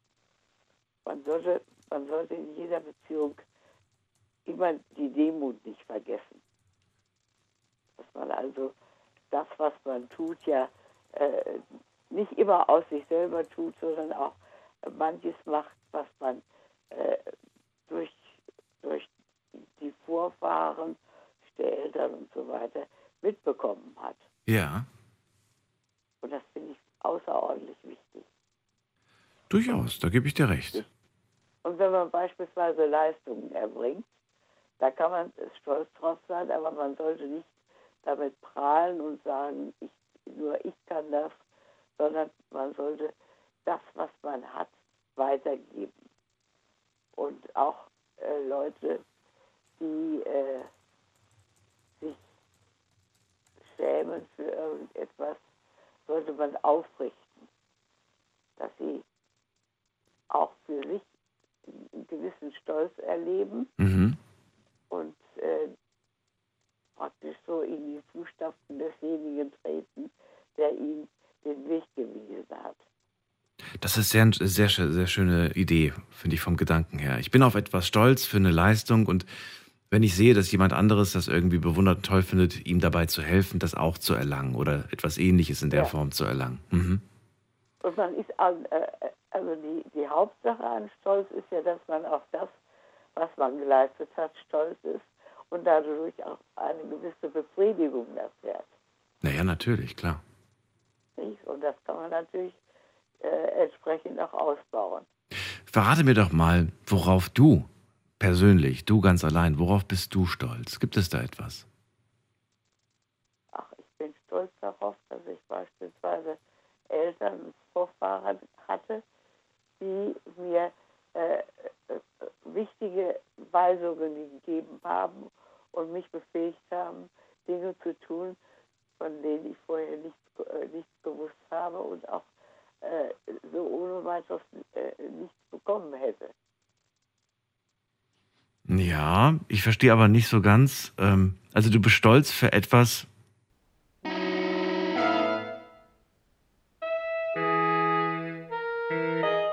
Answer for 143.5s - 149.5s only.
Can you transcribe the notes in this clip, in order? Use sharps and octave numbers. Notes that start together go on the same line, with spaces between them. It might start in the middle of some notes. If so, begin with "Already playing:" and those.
F#3 D#4 E4
A2 B3 E5 F5
E5
E3 G#4
A#4
E3
G#4 D#5